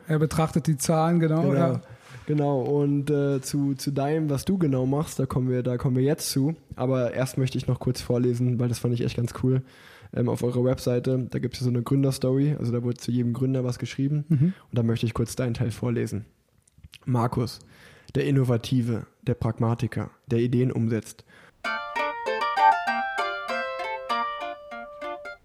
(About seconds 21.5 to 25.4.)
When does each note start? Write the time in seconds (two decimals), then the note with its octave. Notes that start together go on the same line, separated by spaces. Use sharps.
21.64 A3 D5 F5
21.96 D4 A4 A#4
22.26 A3 A4 C5
22.41 A#4 D5
22.57 D4 A4 G5 A#5
22.71 F5 A5
22.87 A#3 E5 G5
23.18 F4 A4 D5 F5
23.48 A#3 C5 E5
23.79 F4
23.84 A4
24.09 A#3 A#4 D5
24.41 D4 F4
24.71 A#3
25.02 D4 F4
25.25 F5